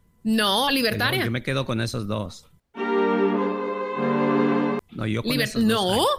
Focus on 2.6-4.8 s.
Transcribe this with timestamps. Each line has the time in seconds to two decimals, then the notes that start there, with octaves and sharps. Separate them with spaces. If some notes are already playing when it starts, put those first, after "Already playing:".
2.77 G3 A#3 D4 G4 A#4
3.36 G#4 C5
3.96 D3 G3 A#3 D4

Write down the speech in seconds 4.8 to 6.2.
No, yo con Liber- esos no, años.